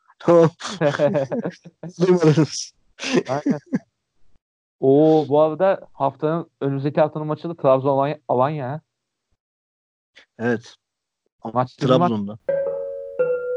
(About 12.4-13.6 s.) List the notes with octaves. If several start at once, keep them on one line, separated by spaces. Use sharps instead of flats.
C#5
A#4
B4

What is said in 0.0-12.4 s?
Tamam. Duymadınız. Aynen. Oo bu arada haftanın önümüzdeki haftanın maçı da Trabzon Alanya. Alanya. Evet. Maç Trabzon. Trabzon'da.